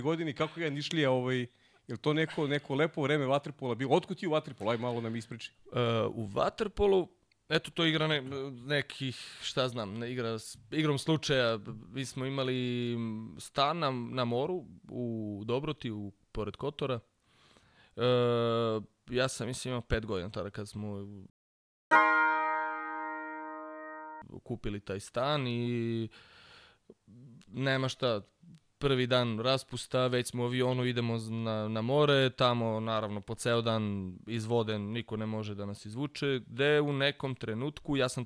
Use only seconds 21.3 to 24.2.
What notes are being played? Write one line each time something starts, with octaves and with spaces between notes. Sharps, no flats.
D#4 A#4 G#5 C6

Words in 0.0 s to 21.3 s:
godine, kako je Nišlija ovaj, Je to neko, neko lepo vreme vaterpola bilo? Otkud ti u vaterpolu? Aj malo nam ispriči. Uh, u vaterpolu, eto to igra ne, nekih, šta znam, ne igra, igrom slučaja. Mi smo imali stan na, na moru u Dobroti, u, pored Kotora. Uh, ja sam, mislim, imao pet godina tada kad smo